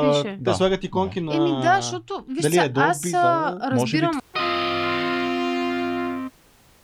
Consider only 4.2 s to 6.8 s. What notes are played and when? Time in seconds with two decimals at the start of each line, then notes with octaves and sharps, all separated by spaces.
4.36 C4 F4 D#5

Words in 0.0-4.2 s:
Те Да. слагат иконки на... Еми да, защото виж Дали е Dolby, аз да, а, Може би разбирам...